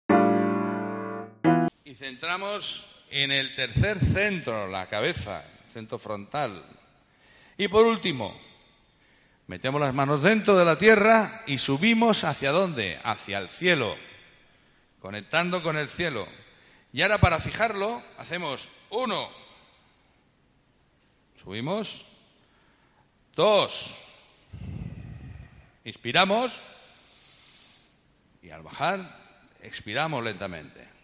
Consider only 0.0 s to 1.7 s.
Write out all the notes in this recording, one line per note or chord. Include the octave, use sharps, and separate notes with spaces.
A2 G3 D4 F4
E3 B3 F4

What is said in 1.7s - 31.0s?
y centramos en el tercer centro, la cabeza, centro frontal. Y por último, metemos las manos dentro de la tierra y subimos hacia dónde? Hacia el cielo, conectando con el cielo. Y ahora para fijarlo, hacemos uno, subimos, dos, inspiramos y al bajar expiramos lentamente,